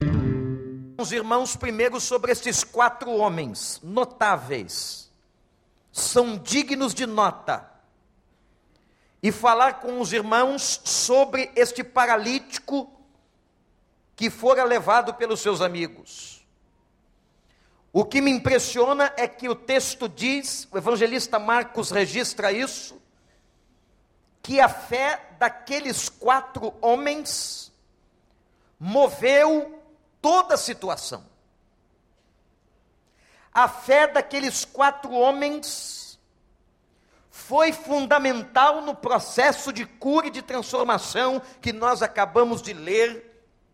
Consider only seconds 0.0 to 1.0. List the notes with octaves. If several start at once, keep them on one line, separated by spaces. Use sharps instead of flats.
D3
E2
A2
C3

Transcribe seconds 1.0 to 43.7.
os irmãos primeiro sobre esses quatro homens notáveis são dignos de nota. E falar com os irmãos sobre este paralítico que fora levado pelos seus amigos. O que me impressiona é que o texto diz, o evangelista Marcos registra isso, que a fé daqueles quatro homens moveu toda a situação. A fé daqueles quatro homens foi fundamental no processo de cura e de transformação que nós acabamos de ler